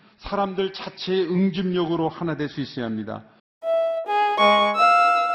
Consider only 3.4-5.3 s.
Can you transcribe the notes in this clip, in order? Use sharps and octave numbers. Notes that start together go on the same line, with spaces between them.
E5
G#4
G#3 C#6
F5 E6